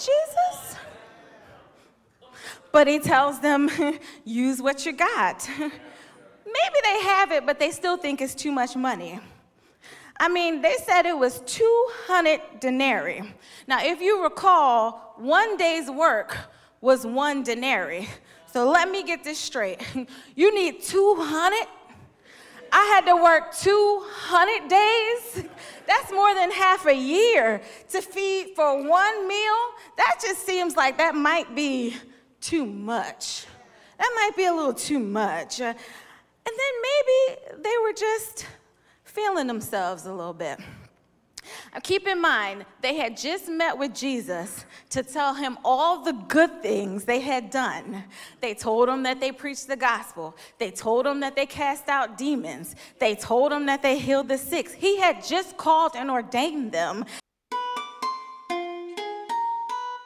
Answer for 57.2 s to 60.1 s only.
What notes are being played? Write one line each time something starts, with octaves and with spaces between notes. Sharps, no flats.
B4
D6
C6
F4
G#4
A#5
B4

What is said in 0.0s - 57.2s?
Jesus? But he tells them, use what you got. Maybe they have it, but they still think it's too much money. I mean, they said it was 200 denarii. Now, if you recall, one day's work was one denarii. So let me get this straight. You need 200? I had to work 200 days? That's more than half a year to feed for one meal. That just seems like that might be too much. That might be a little too much. And then maybe they were just feeling themselves a little bit. Keep in mind, they had just met with Jesus to tell him all the good things they had done. They told him that they preached the gospel. They told him that they cast out demons. They told him that they healed the sick. He had just called and ordained them,